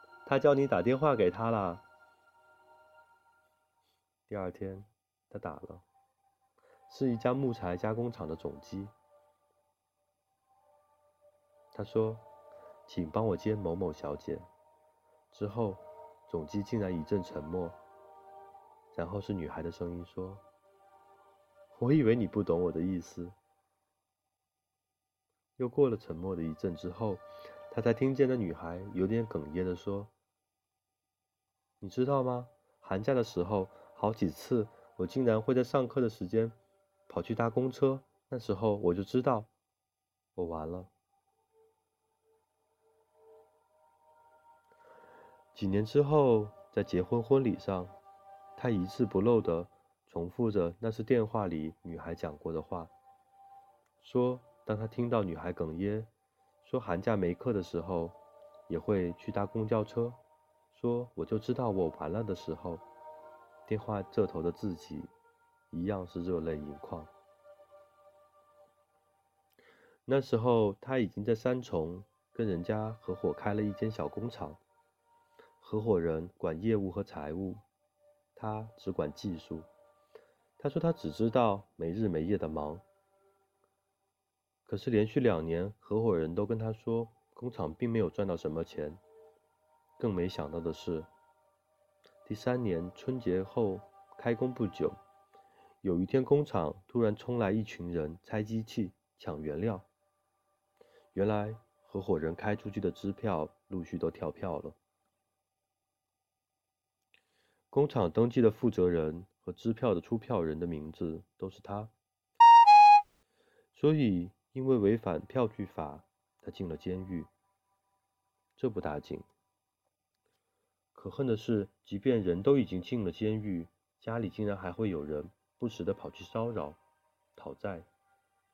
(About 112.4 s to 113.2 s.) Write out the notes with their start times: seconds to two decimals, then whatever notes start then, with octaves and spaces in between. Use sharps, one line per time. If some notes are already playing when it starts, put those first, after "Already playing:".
Already playing: A#5
112.65 G#5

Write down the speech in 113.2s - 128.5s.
所以因为违反票据法，他进了监狱。这不打紧，可恨的是，即便人都已经进了监狱，家里竟然还会有人不时的跑去骚扰、讨债。